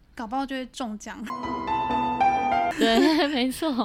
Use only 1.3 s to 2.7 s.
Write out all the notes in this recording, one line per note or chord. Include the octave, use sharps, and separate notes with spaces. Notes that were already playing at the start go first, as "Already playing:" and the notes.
Already playing: B3 B5 C6
C2 B5
A5
B3 A5
G5
B3
F5